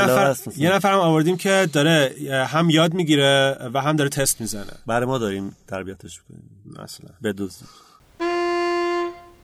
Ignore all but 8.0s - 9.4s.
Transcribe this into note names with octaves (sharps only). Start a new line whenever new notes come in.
F4